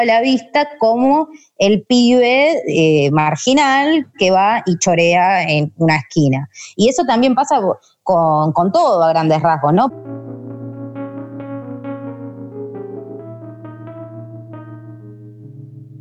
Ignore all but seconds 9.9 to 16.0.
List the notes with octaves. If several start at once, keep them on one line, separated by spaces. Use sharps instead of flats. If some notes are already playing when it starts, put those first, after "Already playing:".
Already playing: A#2 D#4 E4 G4
A#2 C#4
B3
A#2 C#4
C#4
G3 C#4
D#4
A#2 C#4
B3
A#2 C#4
A#4
G3
G#4
G3 G4
E4
A#2 E4
D#4
A#2 D#4
E4
A#2
A#2 D#4
G#3
C#3